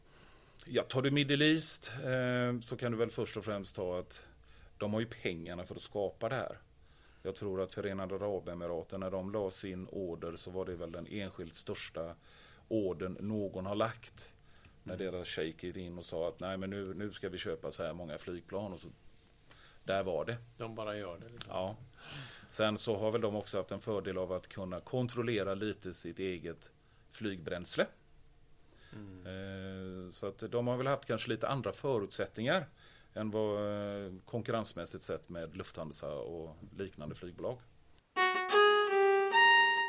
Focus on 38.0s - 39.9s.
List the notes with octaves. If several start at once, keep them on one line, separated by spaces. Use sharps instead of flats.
F#4
G#4
G4
A#5